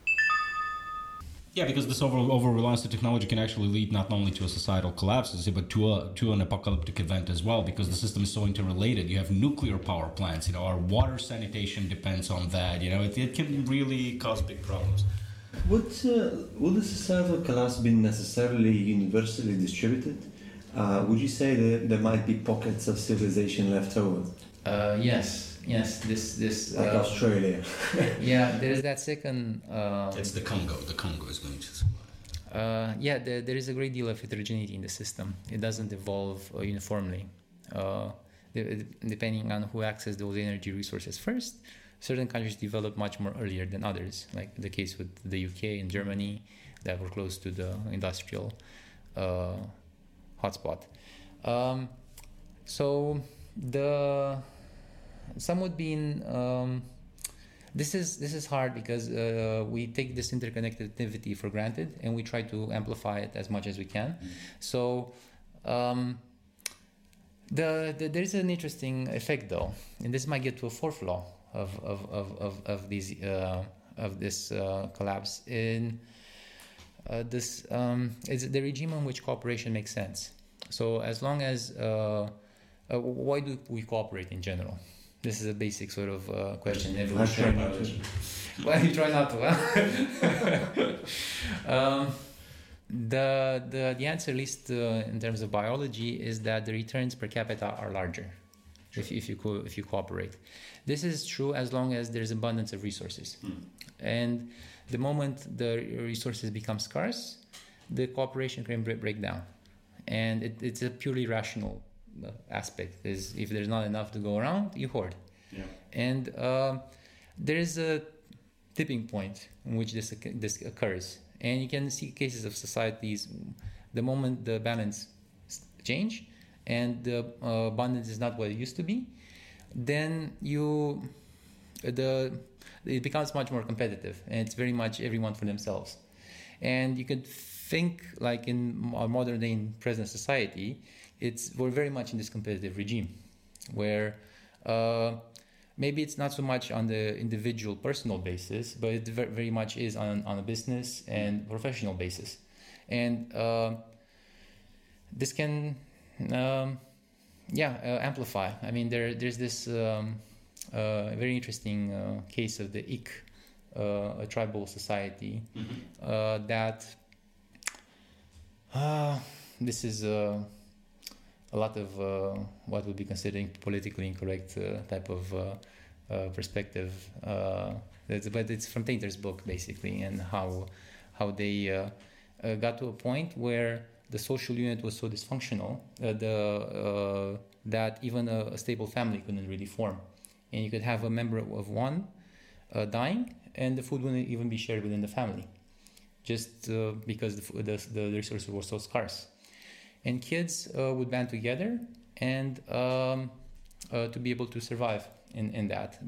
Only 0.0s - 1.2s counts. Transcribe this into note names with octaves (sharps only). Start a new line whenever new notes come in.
E7
A6
D#6